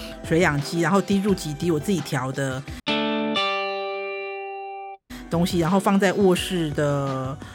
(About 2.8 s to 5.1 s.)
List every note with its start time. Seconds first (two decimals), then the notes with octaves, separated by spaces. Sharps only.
2.88 A3 D4
3.36 G4 D5